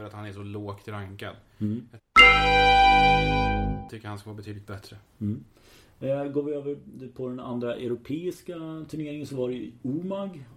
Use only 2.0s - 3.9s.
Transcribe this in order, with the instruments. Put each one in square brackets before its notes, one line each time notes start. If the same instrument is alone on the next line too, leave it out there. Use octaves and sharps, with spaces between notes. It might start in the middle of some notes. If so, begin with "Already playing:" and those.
[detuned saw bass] G#1 [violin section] B4 G5 [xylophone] E6 C7 F7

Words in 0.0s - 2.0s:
att han är så lågt rankad. Jag